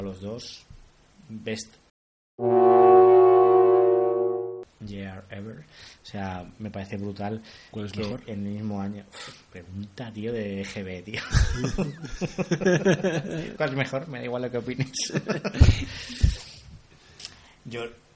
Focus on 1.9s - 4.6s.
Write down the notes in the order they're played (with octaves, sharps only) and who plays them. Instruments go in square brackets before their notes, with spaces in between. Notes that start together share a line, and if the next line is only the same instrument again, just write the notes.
[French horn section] A#2 F#4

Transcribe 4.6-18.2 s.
year ever. O sea, me parece brutal ¿Cuál es que mejor? en el mismo año. Pregunta, tío, de EGB, tío. ¿Cuál es mejor? Me da igual lo que opines. yo,